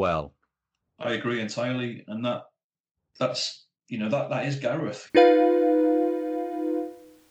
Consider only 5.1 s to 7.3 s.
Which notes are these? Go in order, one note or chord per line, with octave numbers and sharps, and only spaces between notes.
D#4 F4 B4 F5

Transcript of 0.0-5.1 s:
well. I agree entirely, and that that's you know that that is Gareth.